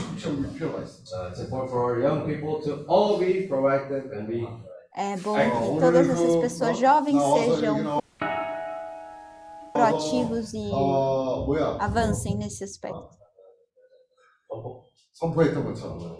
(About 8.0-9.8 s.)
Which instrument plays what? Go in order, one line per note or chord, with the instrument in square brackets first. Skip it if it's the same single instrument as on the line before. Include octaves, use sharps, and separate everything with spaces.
[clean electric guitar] D#4 G#4 E5 F#5 A#5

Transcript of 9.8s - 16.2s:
proativos e 어 뭐야 avancem nesse aspecto. 선포했던 것처럼.